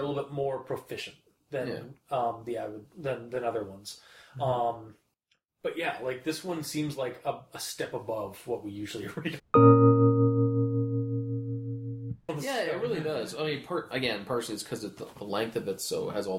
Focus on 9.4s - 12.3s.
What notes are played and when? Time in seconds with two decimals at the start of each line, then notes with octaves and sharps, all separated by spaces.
9.54 A#2 C#4 A#4 D#6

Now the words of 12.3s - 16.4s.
on the Yeah, show. it really does. I mean, part again, partially it's because the, the length of it so has all